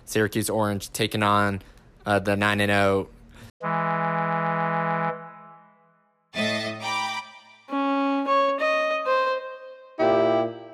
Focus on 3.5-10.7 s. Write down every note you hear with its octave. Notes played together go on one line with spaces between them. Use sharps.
E3 G#3
A2 D#5 E5 A6
G5 A#5 B5 D6
C#4
C#5
D#5
C5
A#2 E4 G4